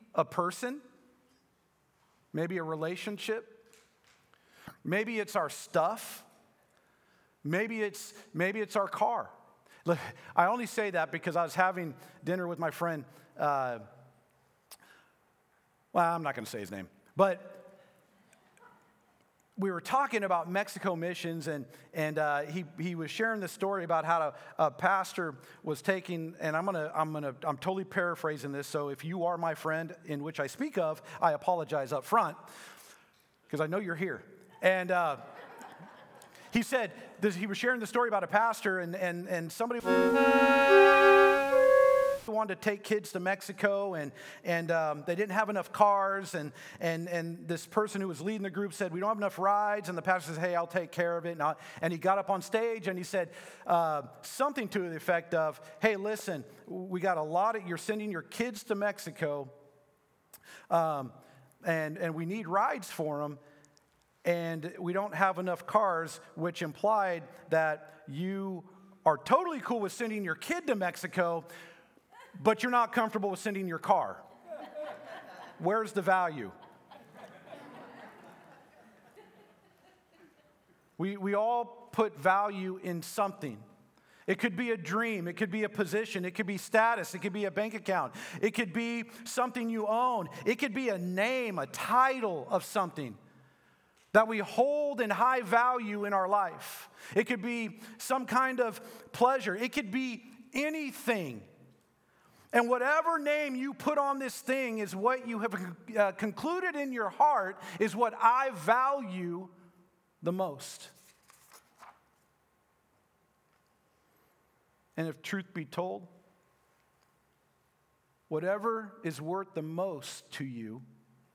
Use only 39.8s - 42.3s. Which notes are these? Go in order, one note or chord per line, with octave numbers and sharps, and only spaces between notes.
F#3 B3 C4 A#4
C#4
G4
C5 C#5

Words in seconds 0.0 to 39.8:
a person, maybe a relationship, maybe it's our stuff, maybe it's maybe it's our car. I only say that because I was having dinner with my friend. Uh, well, I'm not going to say his name, but we were talking about Mexico missions, and, and uh, he, he was sharing the story about how a, a pastor was taking, and I'm gonna, I'm gonna, I'm totally paraphrasing this, so if you are my friend in which I speak of, I apologize up front, because I know you're here. And uh, he said, this, he was sharing the story about a pastor, and, and, and somebody